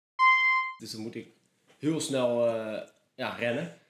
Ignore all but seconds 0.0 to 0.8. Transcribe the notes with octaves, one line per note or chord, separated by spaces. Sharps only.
C6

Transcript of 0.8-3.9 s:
Dus dan moet ik heel snel eh, ja, rennen.